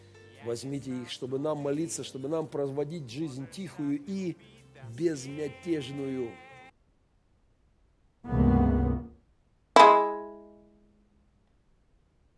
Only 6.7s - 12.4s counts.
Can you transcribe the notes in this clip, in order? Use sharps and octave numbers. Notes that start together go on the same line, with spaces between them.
C#2 G2 C3 E3 A#3 B3
G#3 E4